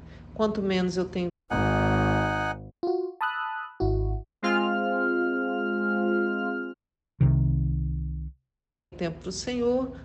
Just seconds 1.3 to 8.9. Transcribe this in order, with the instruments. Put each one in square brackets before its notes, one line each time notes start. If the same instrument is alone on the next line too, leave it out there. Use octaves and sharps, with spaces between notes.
[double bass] G#1 [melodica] D#4 F#5 G#5
[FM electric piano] F4 F#4
A5 B5 D#6 E6 F#6
G#1 E4 F#4
[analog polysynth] G#3 C4 F4 F6
[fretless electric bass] C2 C3 D#3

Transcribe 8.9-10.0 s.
tempo para o Senhor,